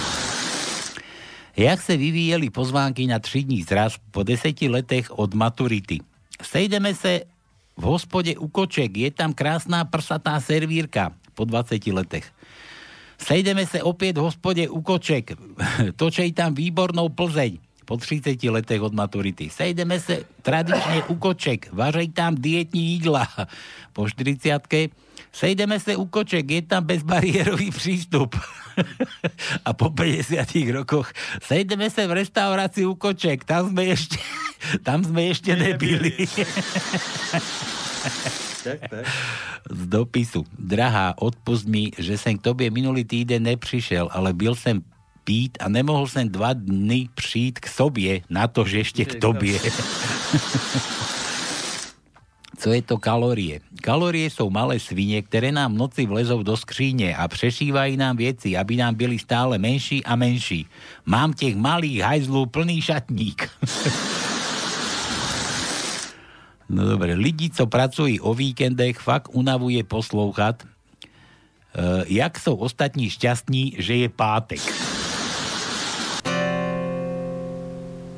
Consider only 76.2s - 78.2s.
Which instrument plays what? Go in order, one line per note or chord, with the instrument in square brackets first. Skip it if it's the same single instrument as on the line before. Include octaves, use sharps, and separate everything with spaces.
[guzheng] C3 F3 F#4 D5